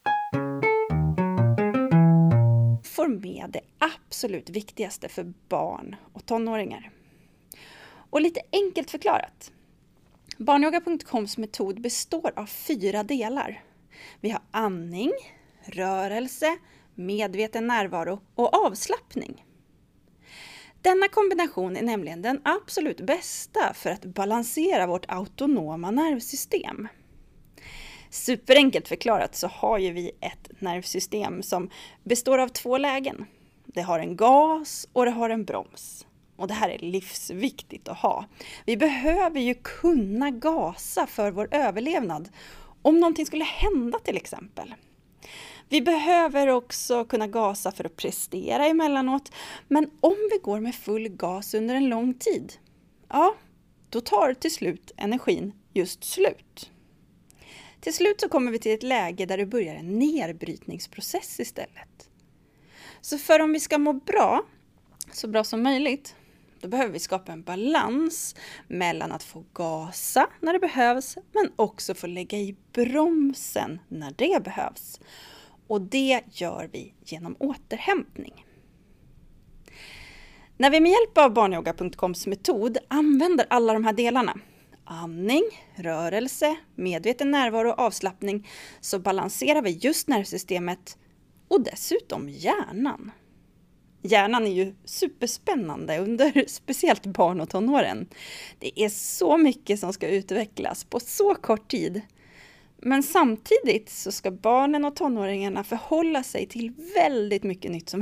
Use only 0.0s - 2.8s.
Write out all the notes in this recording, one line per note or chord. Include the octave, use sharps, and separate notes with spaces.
G#5
C#3
A4
D#2
F#3
A#2
G#3
C4
E3
A#2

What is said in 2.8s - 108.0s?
får med det absolut viktigaste för barn och tonåringar. Och lite enkelt förklarat. Barnyoga.coms metod består av fyra delar. Vi har andning, rörelse, medveten närvaro och avslappning. Denna kombination är nämligen den absolut bästa för att balansera vårt autonoma nervsystem. Superenkelt förklarat så har ju vi ett nervsystem som består av två lägen. Det har en gas och det har en broms. Och det här är livsviktigt att ha. Vi behöver ju kunna gasa för vår överlevnad om någonting skulle hända till exempel. Vi behöver också kunna gasa för att prestera emellanåt, men om vi går med full gas under en lång tid, ja, då tar till slut energin just slut. Till slut så kommer vi till ett läge där det börjar en nedbrytningsprocess istället. Så för om vi ska må bra, så bra som möjligt, då behöver vi skapa en balans mellan att få gasa när det behövs, men också få lägga i bromsen när det behövs. Och det gör vi genom återhämtning. När vi med hjälp av barnyoga.coms metod använder alla de här delarna, andning, rörelse, medveten närvaro och avslappning, så balanserar vi just nervsystemet och dessutom hjärnan. Hjärnan är ju superspännande under speciellt barn och tonåren. Det är så mycket som ska utvecklas på så kort tid. Men samtidigt så ska barnen och tonåringarna förhålla sig till väldigt mycket nytt som